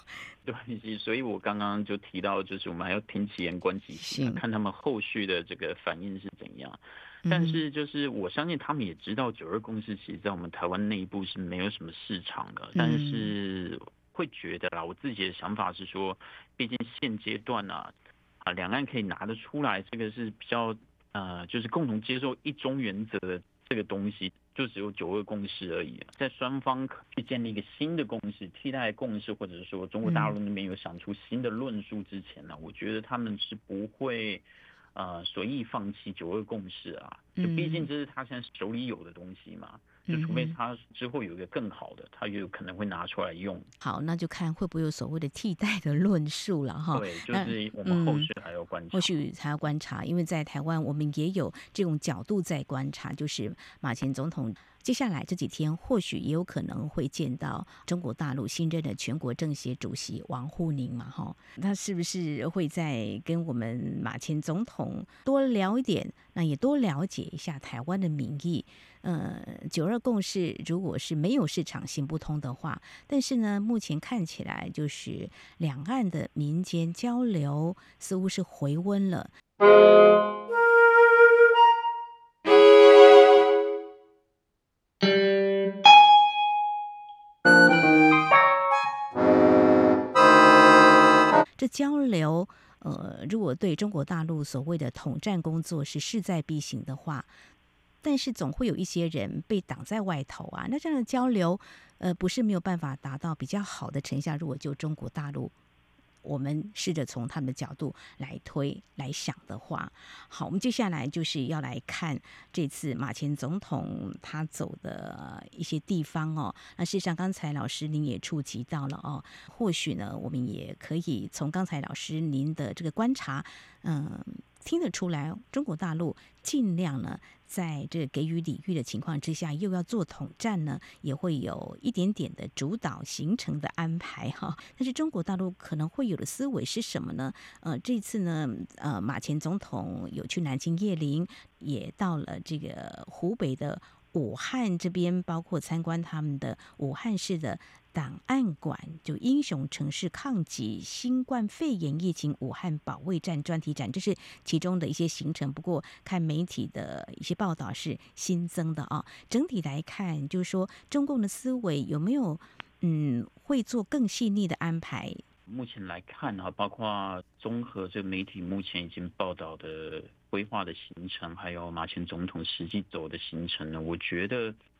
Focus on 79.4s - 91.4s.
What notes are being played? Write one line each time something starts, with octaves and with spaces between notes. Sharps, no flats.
B2 F3 G#3
A#4
A#5
E4 G#4 C#5 F#5
G3
G#5
F3 A#3 D4 F#6
E3 G5 F#6
D#3
C6 D#6
C#5 A#5 E6 A#6
G#5
F2 G#2 B2
D2 D#3 C5 B5 D#6 E6
C#3 F3 G#3 D4 D#4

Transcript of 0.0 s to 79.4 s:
对，所以我刚刚就提到，就是我们还要听其言观其行，看他们后续的这个反应是怎样。但是，就是我相信他们也知道九二共识，其实，在我们台湾内部是没有什么市场的。但是会觉得啦，我自己的想法是说，毕竟现阶段啊，啊，两岸可以拿得出来，这个是比较呃，就是共同接受一中原则的这个东西，就只有九二共识而已。在双方去建立一个新的共识、替代共识，或者是说中国大陆那边有想出新的论述之前呢，我觉得他们是不会。呃，随意放弃九二共识啊，就毕竟这是他现在手里有的东西嘛，嗯、就除非他之后有一个更好的，他也有可能会拿出来用。好，那就看会不会有所谓的替代的论述了哈。对，就是我们后续还要观察，嗯、后续还要观察，因为在台湾我们也有这种角度在观察，就是马前总统。接下来这几天，或许也有可能会见到中国大陆新任的全国政协主席王沪宁嘛？哈，他是不是会再跟我们马前总统多聊一点？那也多了解一下台湾的民意。呃，九二共识如果是没有市场行不通的话，但是呢，目前看起来就是两岸的民间交流似乎是回温了。